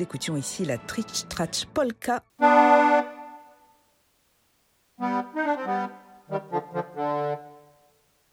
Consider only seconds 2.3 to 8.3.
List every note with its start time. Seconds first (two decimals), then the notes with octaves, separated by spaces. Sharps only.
2.41 B3 D4
5.00 G3 B3
5.35 D#4
5.44 D4
5.55 C4
5.66 G3 B3
6.30 D#3 G3
6.51 D3 F3
6.73 D3 F3
6.95 D3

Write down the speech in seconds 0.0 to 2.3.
écoutions ici la Tritch Tratch Polka